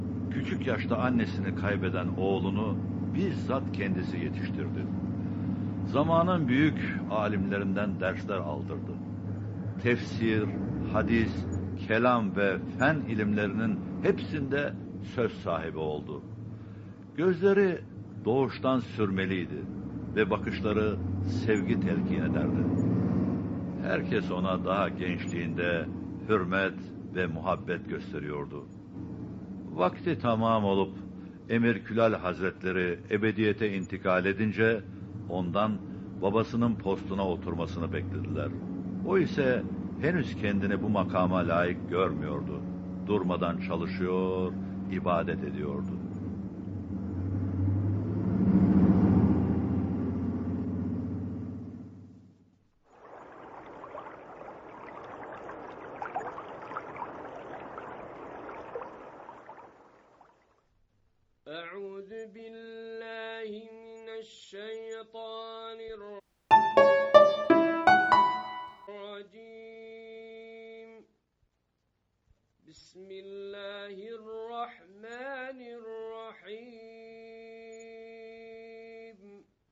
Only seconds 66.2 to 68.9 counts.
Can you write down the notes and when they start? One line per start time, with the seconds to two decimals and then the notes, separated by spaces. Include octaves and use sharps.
66.51 A5
66.77 C#5
67.14 D5
67.50 E4
67.87 F#5
68.12 B5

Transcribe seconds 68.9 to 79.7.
الرجيم. بسم الله الرحمن الرحيم.